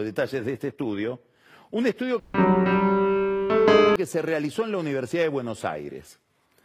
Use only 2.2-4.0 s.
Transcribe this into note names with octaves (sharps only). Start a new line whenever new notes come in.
G3
F#3
G3
A3
G#3